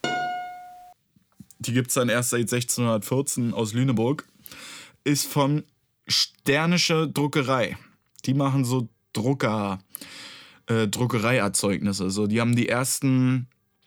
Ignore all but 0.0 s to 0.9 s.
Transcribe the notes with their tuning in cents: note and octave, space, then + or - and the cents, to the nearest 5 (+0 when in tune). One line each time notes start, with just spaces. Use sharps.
F#5 -45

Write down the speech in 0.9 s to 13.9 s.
Die gibt es dann erst seit 1614 aus Lüneburg. Ist von Sternische Druckerei. Die machen so Drucker, äh, Druckereierzeugnisse. So, die haben die ersten